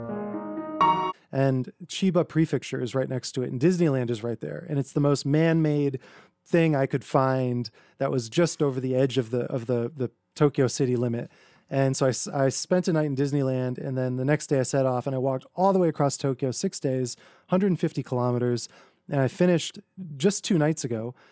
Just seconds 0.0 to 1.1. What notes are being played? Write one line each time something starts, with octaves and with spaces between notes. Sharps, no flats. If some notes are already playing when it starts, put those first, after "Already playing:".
Already playing: A#2
G#3
D#4
D#4
F#3 A#5 C#6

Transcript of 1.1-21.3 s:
And chiba prefecture is right next to it and disneyland is right there. And it's the most man-made thing I could find that was just over the edge of the of the the Tokyo city limit. And so I, I spent a night in Disneyland, and then the next day I set off and I walked all the way across Tokyo, six days, 150 kilometers, and I finished just two nights ago